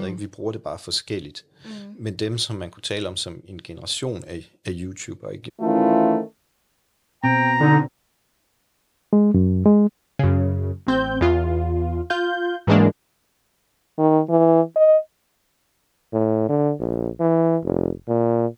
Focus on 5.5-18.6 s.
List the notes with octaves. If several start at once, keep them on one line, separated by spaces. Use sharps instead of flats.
D#3 E3 A3 C#4 E4 F4
B2 C4 G5 A#5
D3 D#4
G#3
F#2
G#3
F#2 C#3
A1 C4 G6
E2 F4
F4 G6
G#2 E3 F#3 G#3 A#3 D4
D#3
E3
D#5
A2
D3
A#1
E3
F1
A#2